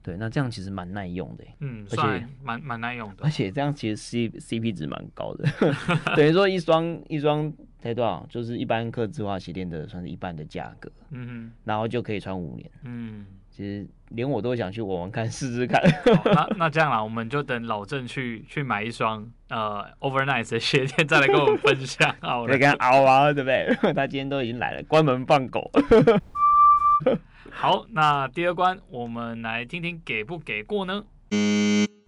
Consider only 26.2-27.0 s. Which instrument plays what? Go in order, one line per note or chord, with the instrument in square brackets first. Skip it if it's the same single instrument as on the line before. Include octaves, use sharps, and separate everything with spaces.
[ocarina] D6
D6